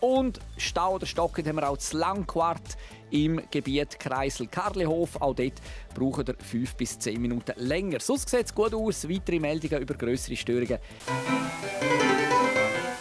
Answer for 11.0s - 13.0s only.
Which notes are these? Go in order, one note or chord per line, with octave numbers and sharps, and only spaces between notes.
C3 B4
E3 A3 C4
E3
G3 B3
D3 C5
B4
F3 A3 C4 A4
G4
D3 A4
B4
A3 C4
C5
A2 C5
F3 B3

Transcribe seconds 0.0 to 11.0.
Und Stau oder Stocken haben wir auch zu Langquart im Gebiet Kreisel Karlehof. Auch dort brauchen wir 5 bis 10 Minuten länger. Sonst sieht es gut aus. Weitere Meldungen über größere Störungen